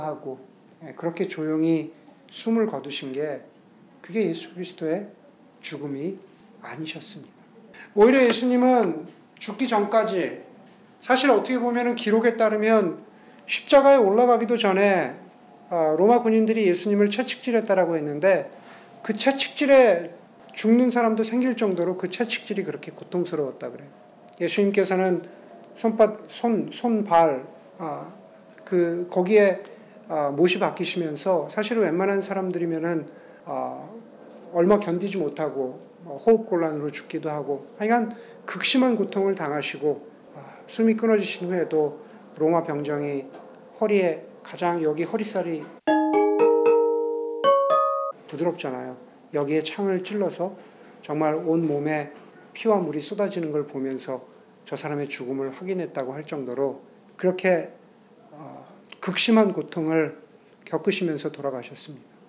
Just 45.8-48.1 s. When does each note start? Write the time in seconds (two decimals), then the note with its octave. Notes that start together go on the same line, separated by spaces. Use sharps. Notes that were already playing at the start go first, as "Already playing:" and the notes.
45.87 D#4 D#5
46.13 G#4 G#5
46.39 A#4 A#5
46.66 A#4 A#5
47.44 C#5 C#6
47.70 D#5 D#6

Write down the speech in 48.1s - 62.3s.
부드럽잖아요. 여기에 창을 찔러서 정말 온 몸에 피와 물이 쏟아지는 걸 보면서 저 사람의 죽음을 확인했다고 할 정도로 그렇게 어, 극심한 고통을 겪으시면서 돌아가셨습니다.